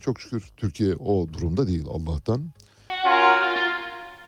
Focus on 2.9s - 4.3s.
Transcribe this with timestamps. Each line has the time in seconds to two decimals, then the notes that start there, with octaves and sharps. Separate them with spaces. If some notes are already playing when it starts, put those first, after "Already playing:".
Already playing: F#4
3.05 C#4 F4 A#4
3.43 F4
3.56 F4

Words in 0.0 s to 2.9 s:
Çok şükür Türkiye o durumda değil Allah'tan.